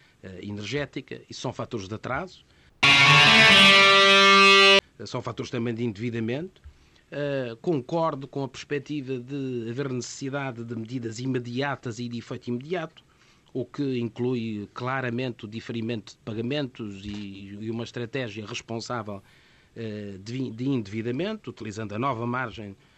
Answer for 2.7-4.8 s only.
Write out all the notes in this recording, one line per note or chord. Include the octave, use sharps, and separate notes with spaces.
C#3
D3
A3
G3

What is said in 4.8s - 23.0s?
são fatores também de endividamento. Uh, concordo com a perspectiva de haver necessidade de medidas imediatas e de efeito imediato, o que inclui claramente o diferimento de pagamentos e, e uma estratégia responsável eh, de endividamento, utilizando a nova margem